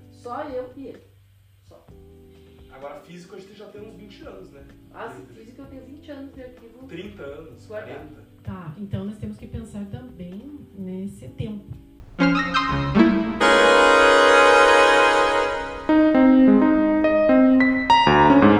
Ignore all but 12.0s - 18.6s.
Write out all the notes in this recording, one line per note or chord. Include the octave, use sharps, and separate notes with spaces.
F3 C#4 C5 F6
D#6 E6 A#6
C6 D#6 E6 G6
C#2 C#3
G3 A3 A#3 E4
C#4 D#4 F4 G#4 A#4 B4
D#4
C4
G#3
D#4
D#5
C4
B6
A#5
D2
C#4
G#2